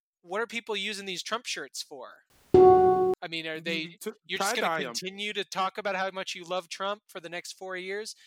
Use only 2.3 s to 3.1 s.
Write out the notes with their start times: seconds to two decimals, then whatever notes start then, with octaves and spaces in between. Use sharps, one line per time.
2.54 F#4